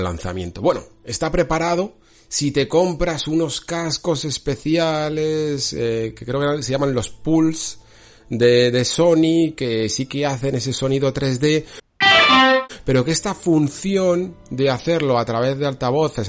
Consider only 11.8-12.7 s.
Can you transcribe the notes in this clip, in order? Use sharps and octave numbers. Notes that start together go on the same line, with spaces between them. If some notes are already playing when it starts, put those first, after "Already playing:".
G4
E4
D5
C4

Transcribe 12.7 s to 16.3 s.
pero que esta función de hacerlo a través de altavoces,